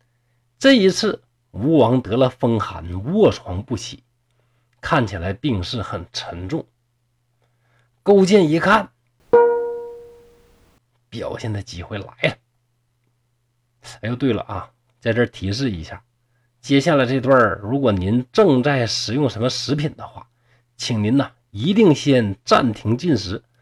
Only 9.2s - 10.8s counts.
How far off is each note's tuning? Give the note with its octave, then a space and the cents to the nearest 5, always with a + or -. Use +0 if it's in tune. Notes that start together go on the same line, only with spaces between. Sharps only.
A#4 +30